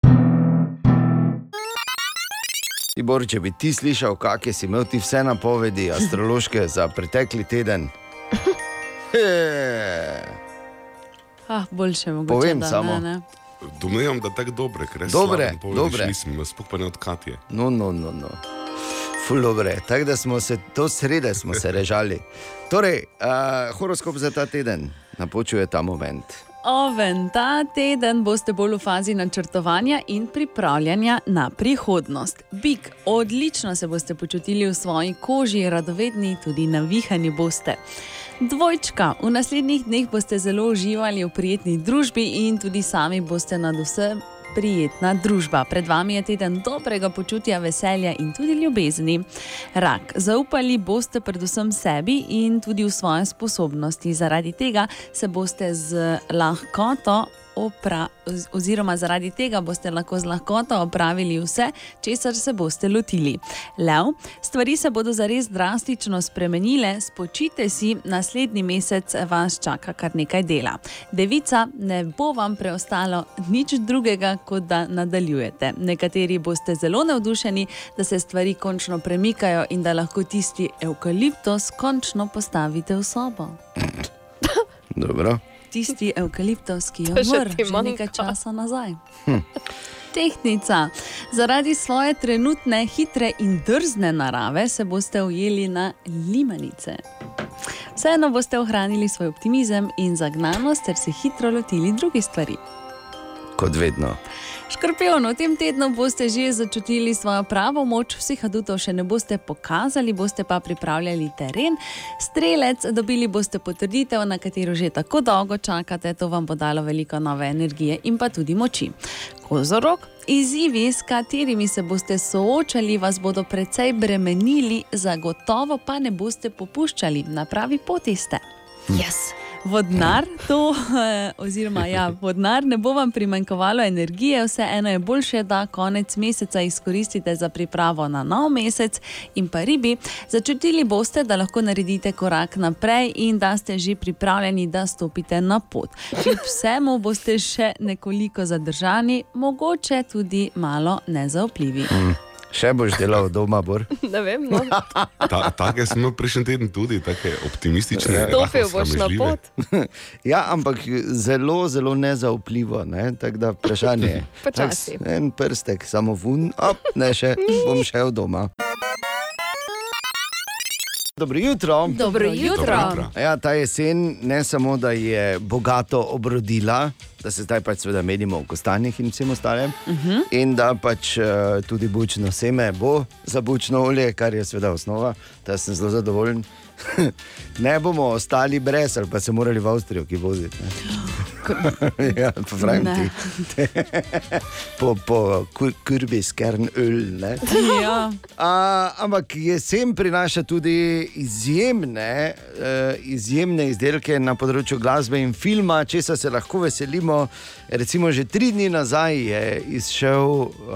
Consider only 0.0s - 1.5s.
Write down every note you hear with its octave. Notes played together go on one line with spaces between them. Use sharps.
B2 E3 B3 C4
B2 E3 A3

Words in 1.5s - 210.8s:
Tibor, če bi ti slišal, kakšne si imel ti vse napovedi astrološke za pretekli teden. He. Ah, boljše mogoče. Povem da, samo. Ne, ne. Domnevam, da tako dobre, ker res Dobre, povedeš, dobre. Nisem, sploh pa ne od Katje. No, no, no. no. Ful dobre. Tako da smo se to srede smo se režali. Torej, uh, horoskop za ta teden napočuje ta moment. Oven, ta teden boste bolj v fazi načrtovanja in pripravljanja na prihodnost. Bik, odlično se boste počutili v svoji koži, radovedni, tudi navihani boste. Dvojčka, v naslednjih dneh boste zelo uživali v prijetni družbi in tudi sami boste nad vse prijetna družba. Pred vami je teden dobrega počutja, veselja in tudi ljubezni. Rak, zaupali boste predvsem sebi in tudi v svoje sposobnosti. Zaradi tega se boste z lahkoto. Opra, oz- oziroma, zaradi tega boste lahko z lahkoto opravili vse, česar se boste lotili. Lev, stvari se bodo zares drastično spremenile, spočite si, naslednji mesec vas čaka kar nekaj dela. Devica, ne bo vam preostalo nič drugega, kot da nadaljujete. Nekateri boste zelo navdušeni, da se stvari končno premikajo in da lahko tisti evkaliptos končno postavite v sobo. Dobro. Tisti evkaliptos, ki je umrl že nekaj časa nazaj. Tehnica. Zaradi svoje trenutne hitre in drzne narave se boste ujeli na limanice. Vseeno boste ohranili svoj optimizem in zagnanost ter se hitro lotili drugih stvari. Kot vedno. Škorpion, v tem tednu boste že začutili svojo pravo moč, vseh adutov še ne boste pokazali, boste pa pripravljali teren. Strelec, dobili boste potrditev, na katero že tako dolgo čakate, to vam bo dalo veliko nove energije in pa tudi moči. Kozorok, izzivi, s katerimi se boste soočali, vas bodo precej bremenili, zagotovo pa ne boste popuščali, na pravi poti ste. Yes. Vodnar, to, eh, oziroma ja, vodnar, ne bo vam primanjkovalo energije, vseeno je boljše, da konec meseca izkoristite za pripravo na nov mesec in pa ribi. Začutili boste, da lahko naredite korak naprej in da ste že pripravljeni, da stopite na pot. Kljub vsemu boste še nekoliko zadržani, mogoče tudi malo nezaupljivi. Še boš delal doma, Bor. Ne vem, no. Ta, take sem imel prejšnji teden tudi, take optimistične. Stopil rahlo boš na pot. Ja, ampak zelo, zelo nezaupljivo. Ne? Tako da vprašanje je. En prstek, samo vun, op, ne še, bom šel doma. Dobro jutro. Dobro jutro. Dobro jutro. Ja, ta jesen ne samo, da je bogato obrodila, da se zdaj pač seveda menimo v kostanjih in vsem ostalem, uh -huh. in da pač uh, tudi bučno seme bo za bučno olje, kar je seveda osnova, da sem zelo zadovoljen. ne bomo ostali brez, ali pa se morali v Avstrijo, ki voziti. ja, Ne. ti. po po kur, kurbi skern öl. Ja. A, ampak jesen prinaša tudi izjemne, uh, izjemne izdelke na področju glasbe in filma, česa se lahko veselimo. Recimo, že tri dni nazaj je izšel uh,